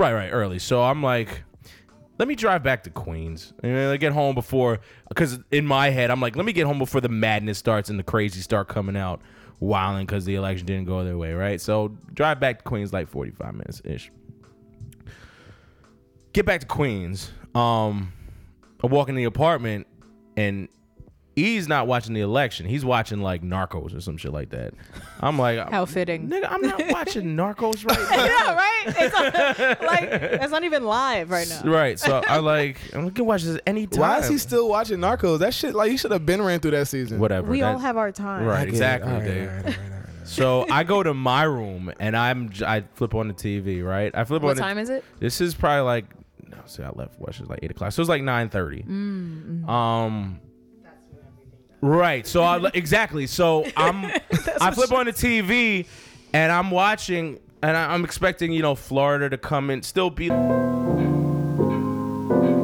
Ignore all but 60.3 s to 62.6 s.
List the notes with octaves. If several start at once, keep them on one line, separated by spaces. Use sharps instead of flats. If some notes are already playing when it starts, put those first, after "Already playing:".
Already playing: E2 B2 B3 C5 E5
C5
E2 D3 F3
G#2 G#3 C4
C3 F3 G#3 B3 B4 D5